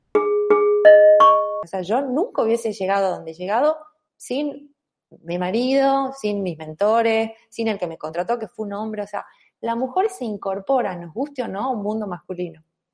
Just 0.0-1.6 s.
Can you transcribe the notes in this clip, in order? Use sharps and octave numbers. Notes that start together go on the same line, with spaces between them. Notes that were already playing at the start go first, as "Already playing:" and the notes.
G#4
G#4
D#5
C#6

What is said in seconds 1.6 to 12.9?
O sea, yo nunca hubiese llegado a donde he llegado sin mi marido, sin mis mentores, sin el que me contrató, que fue un hombre. O sea, la mujer se incorpora, nos guste o no, a un mundo masculino.